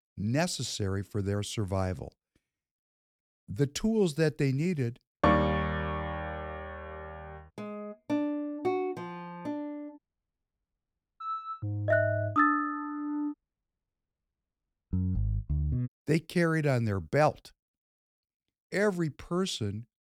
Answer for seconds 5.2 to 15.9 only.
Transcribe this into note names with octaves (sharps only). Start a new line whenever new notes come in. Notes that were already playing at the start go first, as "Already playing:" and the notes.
D#2 G3 A#3 D5 C#6
G#3
D4
F#4
F3
D4
E6
G#2
D#5 E5 F#6
D4 D#6 E6 A6
F#2
G#1
D2
B2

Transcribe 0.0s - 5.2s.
necessary for their survival. The tools that they needed,